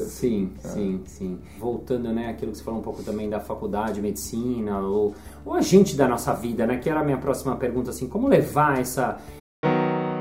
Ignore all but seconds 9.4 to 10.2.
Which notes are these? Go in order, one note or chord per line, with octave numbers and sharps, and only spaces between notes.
D#3 F#3 B3